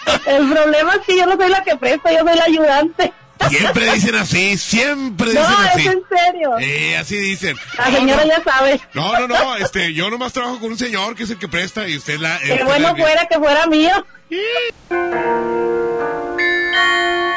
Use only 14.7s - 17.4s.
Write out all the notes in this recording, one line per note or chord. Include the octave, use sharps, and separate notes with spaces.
F4 C5 F#5 G5
D#3 E3 A#3
C#3 D4
A6 C7 C#7
F#4 F5 C#6 A#6 G7